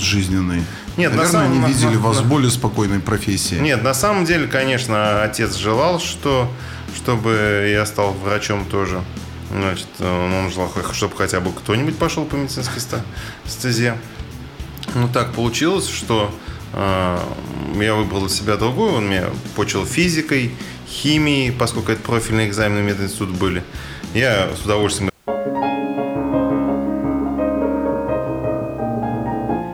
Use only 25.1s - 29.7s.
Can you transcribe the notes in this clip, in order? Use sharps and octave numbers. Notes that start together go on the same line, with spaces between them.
G#3 C#5 F5
C#3
A#5
C#3 F5 G#5
G#3
C#3 C#5 F5
C#2
C#2 C5 D#5
C#2
G#3 C#5 F5
D#4
C#2
G#3
F5
D#4 C5 D#5
C#3
A#4 C#5
D#4
A#4 C#5
C#3
C2 C5 D#5
C2
C2 C5 D#5
C2
A#2 D#5 G5
G#3
F5 G#5
C2
G5 A#5
C2
F3 F5 G#5